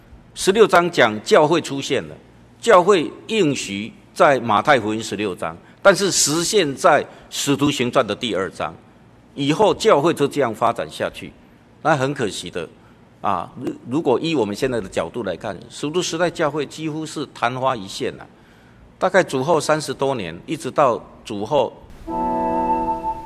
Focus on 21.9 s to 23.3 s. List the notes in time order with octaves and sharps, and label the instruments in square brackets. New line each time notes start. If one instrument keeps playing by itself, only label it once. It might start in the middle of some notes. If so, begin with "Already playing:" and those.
[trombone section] F#3 B3 E4 [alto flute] A5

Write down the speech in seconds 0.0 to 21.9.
十六章讲教会出现了，教会应许在马太福音十六章，但是实现在使徒行传的第二章，以后教会就这样发展下去，那很可惜的，啊，如如果依我们现在的角度来看，使徒时代教会几乎是昙花一现了，大概主后三十多年，一直到主后